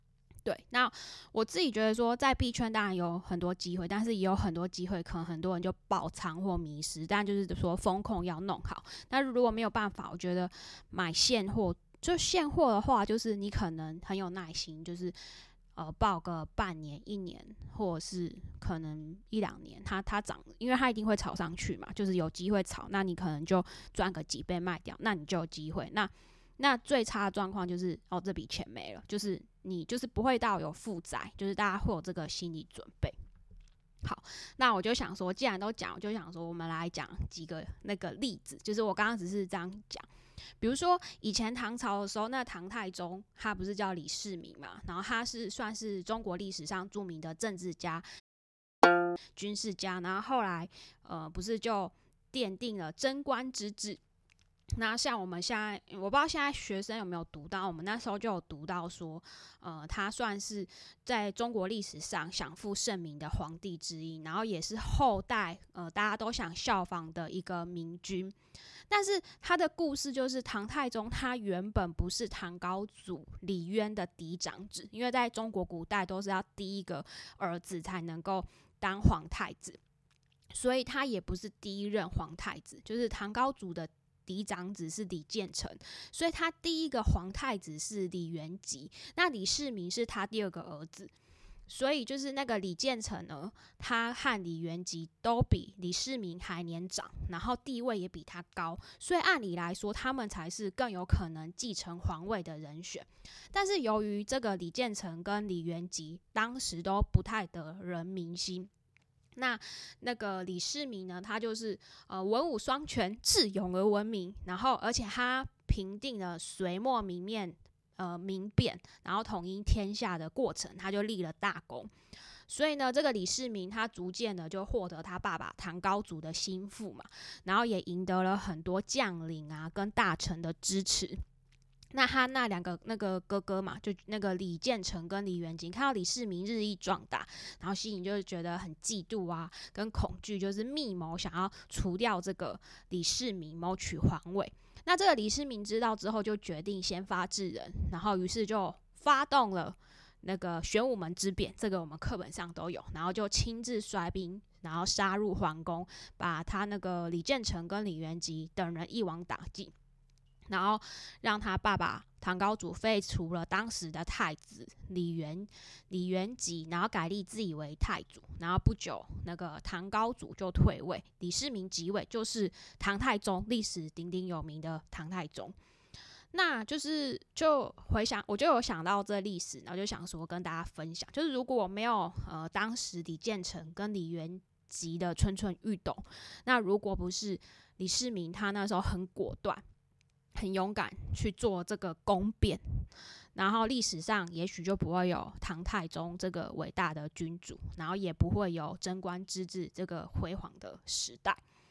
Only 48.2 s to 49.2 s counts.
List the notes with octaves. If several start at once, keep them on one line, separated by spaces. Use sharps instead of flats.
F3